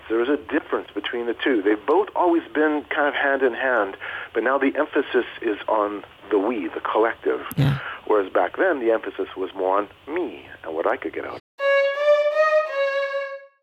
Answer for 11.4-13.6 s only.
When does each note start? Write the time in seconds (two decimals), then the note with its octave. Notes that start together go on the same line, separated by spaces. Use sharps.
11.60 C#5
11.96 D5
12.32 D#5
12.68 C#5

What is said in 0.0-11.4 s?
There is a difference between the two. They've both always been kind of hand in hand, but now the emphasis is on the we, the collective. Yeah. Whereas back then, the emphasis was more on me and what I could get out